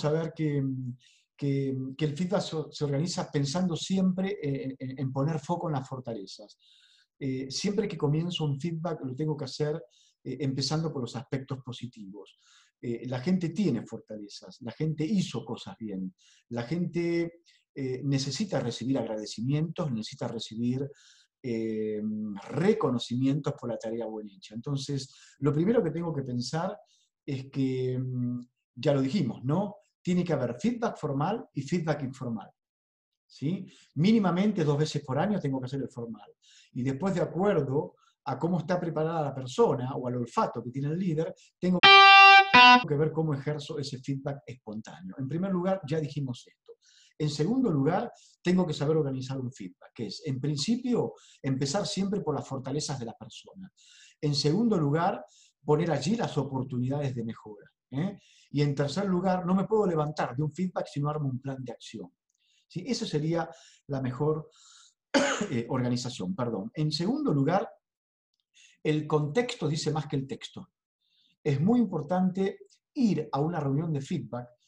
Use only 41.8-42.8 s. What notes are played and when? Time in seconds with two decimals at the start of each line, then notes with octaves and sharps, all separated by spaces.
41.84 G4
42.55 B3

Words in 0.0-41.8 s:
saber que, que, el feedback se, organiza pensando siempre en, poner foco en las fortalezas. Eh, siempre que comienzo un feedback lo tengo que hacer eh, empezando por los aspectos positivos. la gente tiene fortalezas, la gente hizo cosas bien, la gente necesita recibir agradecimientos, necesita recibir eh, reconocimientos por la tarea buena hecha. Entonces, lo primero que tengo que pensar es que, mm, ya lo dijimos, ¿no? Tiene que haber feedback formal y feedback informal. ¿sí? Mínimamente dos veces por año tengo que hacer el formal. Y después, de acuerdo a cómo está preparada la persona o al olfato que tiene el líder, tengo